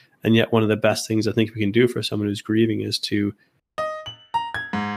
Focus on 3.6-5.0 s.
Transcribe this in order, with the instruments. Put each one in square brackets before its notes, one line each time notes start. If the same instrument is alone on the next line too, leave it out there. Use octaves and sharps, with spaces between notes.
[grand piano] D#5
F#7
A#5
G#6
G#2